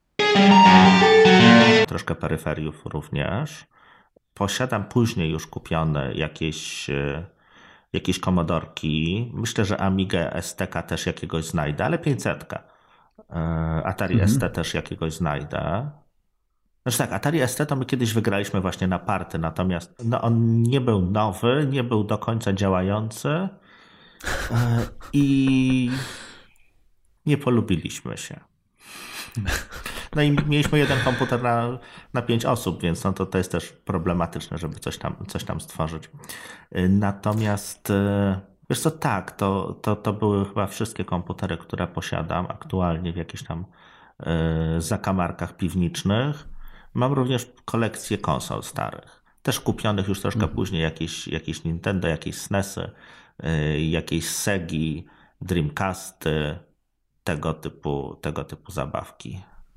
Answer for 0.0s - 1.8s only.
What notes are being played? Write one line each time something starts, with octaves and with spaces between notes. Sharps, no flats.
G#4
G3
A#5
F#2
G4
A4
F#3
A#2
A3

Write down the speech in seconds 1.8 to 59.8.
troszkę peryferiów również. Posiadam później już kupione jakieś jakieś komodorki. Myślę, że Amiga STK też jakiegoś znajdę, ale 500. E, Atari mhm. ST też jakiegoś znajdę. Znaczy tak, Atari ST to my kiedyś wygraliśmy właśnie na party, natomiast no on nie był nowy, nie był do końca działający e, i nie polubiliśmy się. No i mieliśmy jeden komputer na, na pięć osób, więc no to, to jest też problematyczne, żeby coś tam, coś tam stworzyć. Natomiast e, wiesz co, tak, to, to, to były chyba wszystkie komputery, które posiadam aktualnie w jakichś tam e, zakamarkach piwniczych. Mam również kolekcję konsol starych. Też kupionych już troszkę mhm. później, jakieś, jakieś Nintendo, jakieś SNESy, jakieś Segi, Dreamcasty, tego typu, tego typu zabawki.